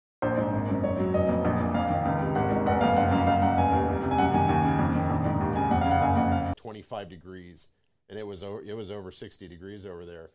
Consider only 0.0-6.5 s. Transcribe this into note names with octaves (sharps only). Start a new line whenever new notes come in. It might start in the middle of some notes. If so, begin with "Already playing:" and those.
A#1 C5
G#2
G#1
F#2
G#2 C#5
F#3
F1 D#5
F2
A#1
A#2
F2 F5
D#3
C#2
C3
G#1 F#5
G#2
F1 F#5
F2 F5
F#1 F#5
F#2 F5
F#1 F5
F#2 F#5
F1 G#5
D#2
C2
C3
G#5
F#2 F#5
D#3 G#5
D#2 G#5
C#3
F2
D#3
A#1
G#2
D#2
C#3 G#5
F2 F#5
F5
C#3
F#5
F#1 G#5
F2 F#5
F5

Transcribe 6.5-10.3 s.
twenty five degrees, and it was over it was over sixty degrees over there.